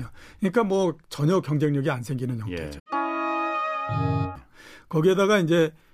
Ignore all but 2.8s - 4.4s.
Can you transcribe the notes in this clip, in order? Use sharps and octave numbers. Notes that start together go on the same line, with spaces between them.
C#4 E4 D#5
F#2 A2 C3 D#3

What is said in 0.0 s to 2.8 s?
예. 그러니까 뭐 전혀 경쟁력이 안 생기는 형태죠.